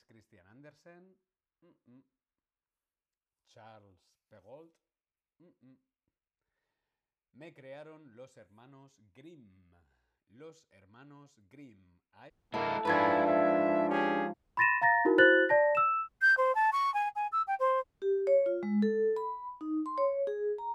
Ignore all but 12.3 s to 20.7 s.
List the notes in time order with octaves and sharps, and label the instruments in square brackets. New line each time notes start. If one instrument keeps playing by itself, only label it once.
[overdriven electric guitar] G#3 E4 [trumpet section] A#3 [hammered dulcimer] A4
[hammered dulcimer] G#2 F3 G#5 [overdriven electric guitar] D4 B4 [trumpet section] E4
[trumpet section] E5
C#4 G4 G#4
[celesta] B5 C6 A6 A#6 D#7 E7
F5 A#5 A6 A#6
D#4 E4 F#4 A#4
E4 F#4 C5 F#6 A6 F#7
D5 A5 A#6
E6 E7
[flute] G6
C5
A5
C#6
G#5
G#5
E6
G5
C5
[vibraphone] G4
C#5
F4
G#3
A4
B5
D#4
C6
C#5
G#4
A#5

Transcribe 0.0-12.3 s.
Christian Andersen. Charles Perrault. Me crearon los hermanos Grimm. Los hermanos Grimm. A